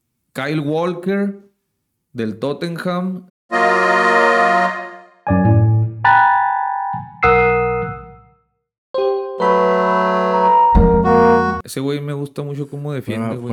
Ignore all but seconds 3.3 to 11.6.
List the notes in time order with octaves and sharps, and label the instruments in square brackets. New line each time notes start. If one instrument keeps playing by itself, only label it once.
[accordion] F#3 A#3 F4 D#5
[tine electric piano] F#2 D5 G#5
A2
G5 G#5 A#5 B5 F#6 A6
B1 A#4 F#5 D#6 E6 C7
[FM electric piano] G4 C5
[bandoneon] F#3 A3 [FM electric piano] B4 B5
[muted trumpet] A#5
[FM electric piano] F2 [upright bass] G#3 [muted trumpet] A#4
[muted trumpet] A#3 [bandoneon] F#4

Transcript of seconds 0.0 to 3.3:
Kyle Walker, del Tottenham.